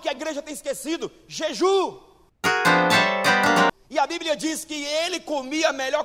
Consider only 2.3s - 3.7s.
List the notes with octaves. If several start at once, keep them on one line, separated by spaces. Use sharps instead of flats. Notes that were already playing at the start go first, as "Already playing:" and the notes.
F#4 G#4 A#4
F3 B3 C4 D4 C5
G3 A4 C5 C#5 E5 A5
G3 B3 G4 C5 D5 D#5
A#3 D4
F#3 G#3 C4 A#4